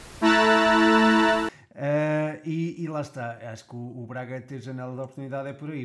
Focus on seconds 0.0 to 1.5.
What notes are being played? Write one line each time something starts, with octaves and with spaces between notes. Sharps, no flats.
A3 E4 A#5 E6 F#6 A6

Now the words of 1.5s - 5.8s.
Uh, e, e, lá está. Acho que o, o Braga ter janela de oportunidade é por aí.